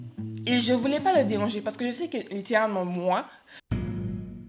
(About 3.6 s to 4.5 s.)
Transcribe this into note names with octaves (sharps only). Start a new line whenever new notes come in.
G#1 A#2 F#3 G#3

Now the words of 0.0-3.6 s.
Et je voulais pas le déranger parce que je sais que littéralement moi,